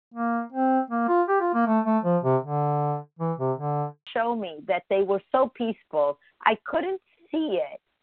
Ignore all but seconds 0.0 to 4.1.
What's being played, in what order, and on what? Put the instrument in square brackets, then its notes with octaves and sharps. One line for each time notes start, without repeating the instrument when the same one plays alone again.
[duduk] A#3
C4
A#3
F4
G4
F4
A#3
A3
A3
F3
C3
D3
E3
C3
D3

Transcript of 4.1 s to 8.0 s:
show me that they were so peaceful, I couldn't see it,